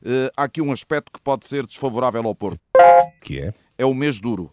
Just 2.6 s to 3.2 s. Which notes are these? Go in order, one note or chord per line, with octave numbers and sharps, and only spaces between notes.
C5 F5 G#5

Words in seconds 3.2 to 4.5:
Que é? É o mês duro.